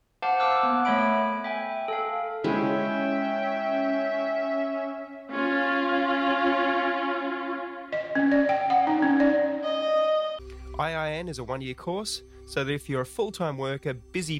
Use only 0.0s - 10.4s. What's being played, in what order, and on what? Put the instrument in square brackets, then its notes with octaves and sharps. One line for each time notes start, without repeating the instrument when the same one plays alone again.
[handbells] C5 F5 F#5 A5 D6
A#4 A5 D6 E6 F#6
B3
A3 C#5 E5 B5 D7
E5 G5 G#5
A4 F5
[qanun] G#3 E4 [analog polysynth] C#4 [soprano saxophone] E5 [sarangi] G5
[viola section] C#4 F4
[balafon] D#5
C#4
D5
G5
F#5
D#4
C#4
D5
[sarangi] D#5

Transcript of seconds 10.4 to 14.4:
IIN is a one year course so that if you're a full time worker, busy